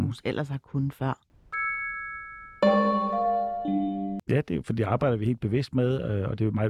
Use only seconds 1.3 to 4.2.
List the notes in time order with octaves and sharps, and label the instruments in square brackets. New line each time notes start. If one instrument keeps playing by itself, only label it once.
[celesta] E6 G#6 C#7
[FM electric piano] G3 G#3 A#4 [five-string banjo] D5 [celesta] G5 C#6
[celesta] F5
[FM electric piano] G3 D4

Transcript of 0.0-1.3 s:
hus ellers har kunnet før.